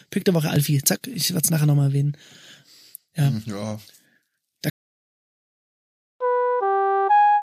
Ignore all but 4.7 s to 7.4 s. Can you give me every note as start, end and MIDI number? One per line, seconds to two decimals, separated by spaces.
6.22 6.60 71
6.61 7.05 67
7.10 7.37 80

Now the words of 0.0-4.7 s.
Pick der Woche Alfie. Zack, ich werde es nachher nochmal erwähnen. Ja. Ja. Da